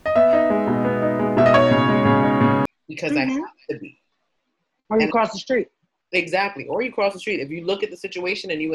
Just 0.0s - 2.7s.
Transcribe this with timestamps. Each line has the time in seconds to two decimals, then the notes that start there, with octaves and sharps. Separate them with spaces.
0.06 D#5
0.16 B3 E5
0.33 D#4
0.50 G#3
0.67 B2
0.85 B3
1.02 D#4
1.19 G#3
1.37 B2 E5
1.46 D#5
1.54 D#4 C#5
1.71 C#3
1.89 G#3
2.05 C#3
2.23 D#4
2.41 C#3